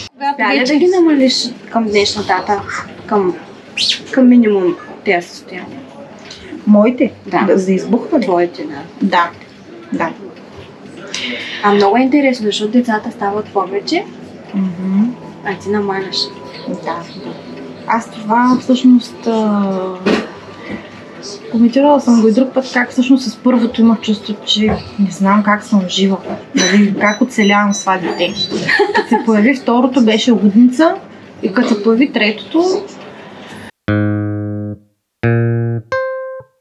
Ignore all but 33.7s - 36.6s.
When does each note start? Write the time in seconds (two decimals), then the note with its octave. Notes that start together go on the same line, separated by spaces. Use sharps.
33.88 G#2
35.23 A#2
35.92 C5